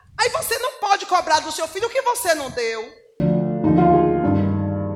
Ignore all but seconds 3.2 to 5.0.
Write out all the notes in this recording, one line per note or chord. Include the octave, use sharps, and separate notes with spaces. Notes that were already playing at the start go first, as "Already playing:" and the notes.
Already playing: D2 D3 F3 D4
D#2 D3 F3 D#4
F4
G#4
G2 D#3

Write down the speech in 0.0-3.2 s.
aí você não pode cobrar do seu filho o que você não deu.